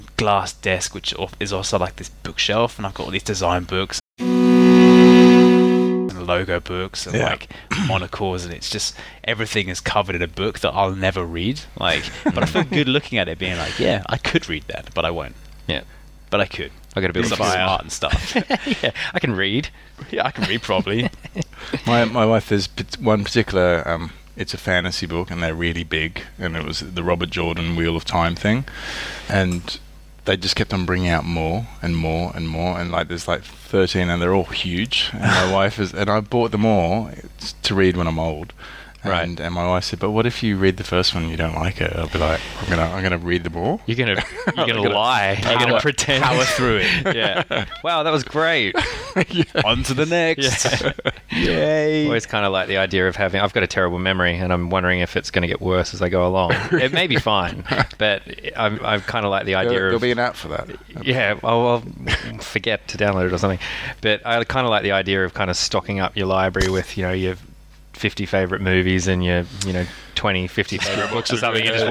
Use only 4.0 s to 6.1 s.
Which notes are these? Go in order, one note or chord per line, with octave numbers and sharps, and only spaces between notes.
F#3 B3